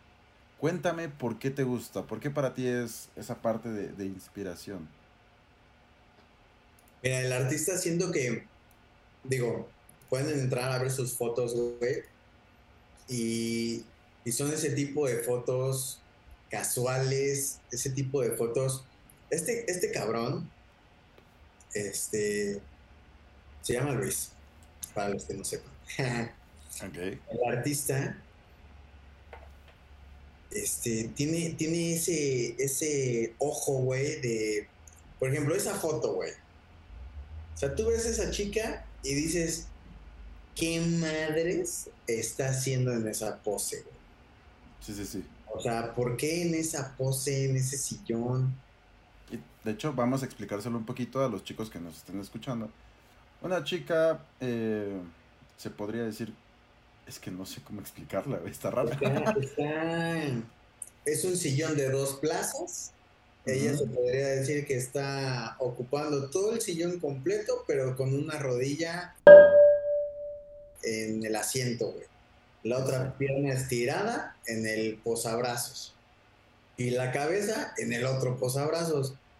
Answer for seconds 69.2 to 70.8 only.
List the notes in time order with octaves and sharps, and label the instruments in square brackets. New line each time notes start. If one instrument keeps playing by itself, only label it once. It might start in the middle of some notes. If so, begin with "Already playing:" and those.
[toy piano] D5